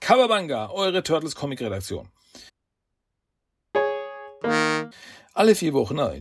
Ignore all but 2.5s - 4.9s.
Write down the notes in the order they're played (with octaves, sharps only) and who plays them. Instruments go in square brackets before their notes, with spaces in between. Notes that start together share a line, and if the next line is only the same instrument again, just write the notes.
[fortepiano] G#4 C#5
[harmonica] D#3 [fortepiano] A#3